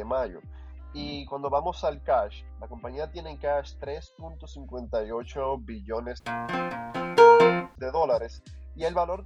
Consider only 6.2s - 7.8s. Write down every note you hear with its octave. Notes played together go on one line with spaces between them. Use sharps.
A#2
F3 C4
A#2
F3 C4
A#2 A#4
F3 C4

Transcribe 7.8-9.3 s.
de dólares y el valor